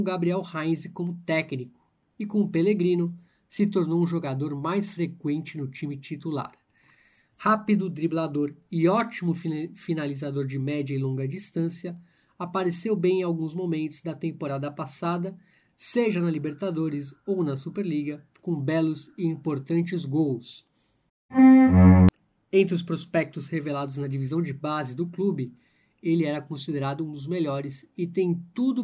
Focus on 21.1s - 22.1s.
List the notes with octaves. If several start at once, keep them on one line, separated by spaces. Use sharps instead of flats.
C4
F#2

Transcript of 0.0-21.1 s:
Gabriel Heinz como técnico, e com o Pellegrino se tornou um jogador mais frequente no time titular. Rápido driblador e ótimo finalizador de média e longa distância, apareceu bem em alguns momentos da temporada passada, seja na Libertadores ou na Superliga, com belos e importantes gols.